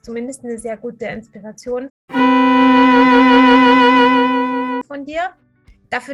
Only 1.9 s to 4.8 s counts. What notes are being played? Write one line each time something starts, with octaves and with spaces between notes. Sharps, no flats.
C4 B4